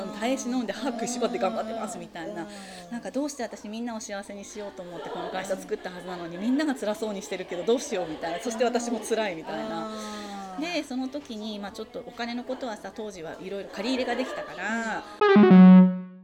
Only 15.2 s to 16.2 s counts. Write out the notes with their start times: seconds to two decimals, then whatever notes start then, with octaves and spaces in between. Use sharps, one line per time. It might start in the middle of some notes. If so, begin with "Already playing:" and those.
15.21 G#4
15.28 G4
15.36 G#3
15.43 F#4
15.50 F#3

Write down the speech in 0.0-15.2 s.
耐え忍んで歯食いしばって頑張ってますみたいな。なんかどうして私みんなを幸せにしようと思ってこの会社作ったはずなのにみんなが辛そうにしてるけどどうしようみたいな。そして私も辛いみたいな。でその時に、まあ、ちょっとお金のことはさ当時はいろいろ借り入れができたから